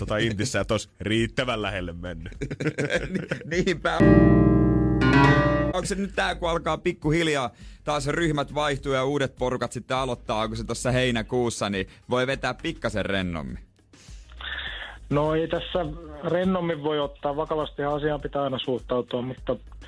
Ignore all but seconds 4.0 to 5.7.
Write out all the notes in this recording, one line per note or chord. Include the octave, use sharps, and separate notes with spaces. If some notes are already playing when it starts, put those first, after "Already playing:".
Already playing: B1 A2 D3 E3 G3
C3
C#3
D3